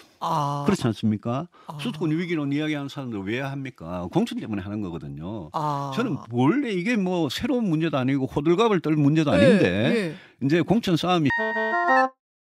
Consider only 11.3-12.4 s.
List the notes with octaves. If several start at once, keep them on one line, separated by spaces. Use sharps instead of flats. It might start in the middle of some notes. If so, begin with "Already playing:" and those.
Already playing: A#5
A3
A3
F4
C4 A#5
A5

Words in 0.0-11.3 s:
아. 그렇지 않습니까? 아. 수도권 위기론 이야기하는 사람들 왜 합니까? 공천 때문에 하는 거거든요. 아. 저는 원래 이게 뭐 새로운 문제도 아니고 호들갑을 떨 문제도 예, 아닌데 이제 공천 싸움이